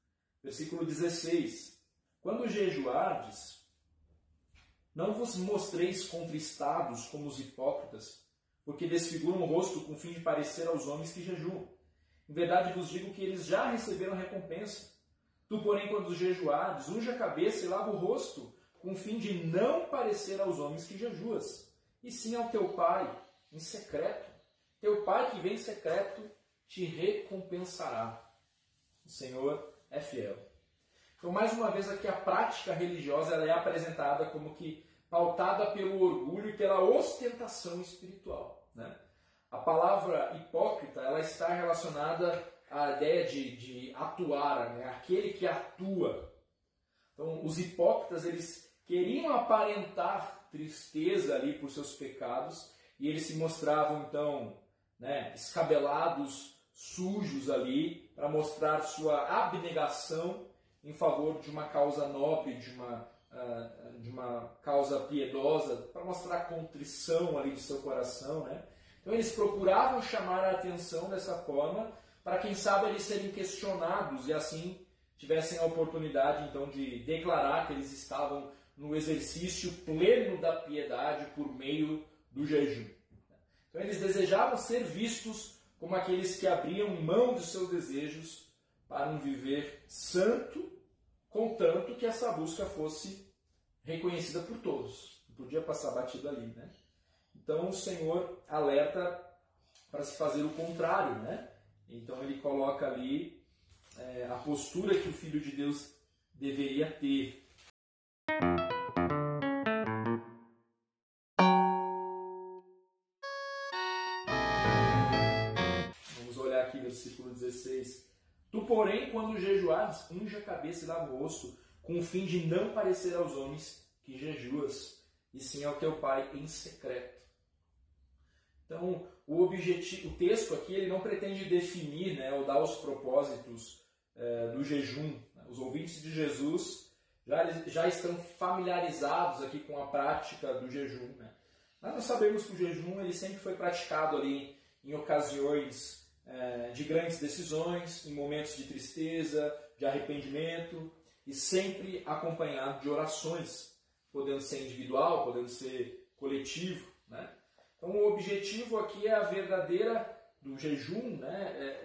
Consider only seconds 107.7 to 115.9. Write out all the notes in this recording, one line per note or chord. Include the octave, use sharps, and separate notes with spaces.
D#4
F2
E5
B4
F2
D3
C#4
A3
A2
A#2
F#3 G5
C#5
F#4 A#5
A#1 C3 E4 G4 A4 D#5 G#5
B1 A2 B4
A2 E5
F2 F#3 A#3 C#5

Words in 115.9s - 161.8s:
Vamos olhar aqui no versículo 16. Tu, porém, quando jejuares, unge a cabeça e lava o rosto, com o fim de não parecer aos homens que jejuas, e sim ao teu Pai em secreto. Então, o objetivo, o texto aqui, ele não pretende definir, né, ou dar os propósitos é, do jejum. Os ouvintes de Jesus já, já estão familiarizados aqui com a prática do jejum. Né? Mas nós sabemos que o jejum ele sempre foi praticado ali em ocasiões é, de grandes decisões, em momentos de tristeza, de arrependimento e sempre acompanhado de orações, podendo ser individual, podendo ser coletivo, né? Então o objetivo aqui é a verdadeira do jejum, né?